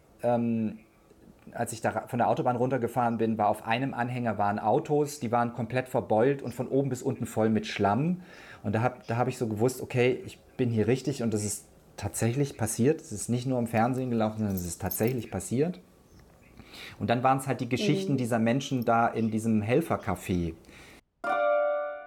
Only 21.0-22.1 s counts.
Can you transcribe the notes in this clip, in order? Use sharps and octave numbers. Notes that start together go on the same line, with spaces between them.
D5 F5 F#5 D6